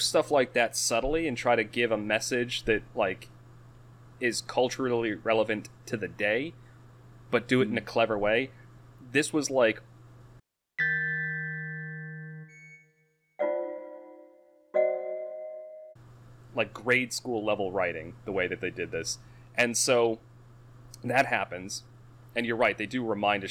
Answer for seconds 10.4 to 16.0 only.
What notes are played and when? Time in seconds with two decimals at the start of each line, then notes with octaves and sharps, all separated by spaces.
10.79 D#3 G6 A6 B6
12.48 C#7
13.39 D#4 F4 C5 D5 F#5
14.74 F#4 C5 D5 D#5 F#5